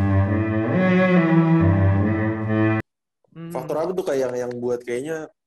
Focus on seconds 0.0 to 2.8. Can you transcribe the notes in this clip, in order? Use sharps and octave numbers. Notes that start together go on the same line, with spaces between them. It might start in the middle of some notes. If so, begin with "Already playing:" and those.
Already playing: G2
A2
F#3
E3
G2
A2
A2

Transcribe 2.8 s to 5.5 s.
Hmm. Faktor apa tuh kayak yang yang buat kayaknya